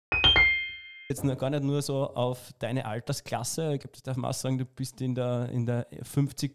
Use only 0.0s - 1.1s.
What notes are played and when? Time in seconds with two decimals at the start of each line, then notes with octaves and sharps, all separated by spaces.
0.12 D#7
0.24 G7
0.36 C7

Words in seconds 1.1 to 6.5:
jetzt gar nicht nur so auf deine Altersklasse. Ich glaube, das darf man auch sagen, du bist in der, in der 50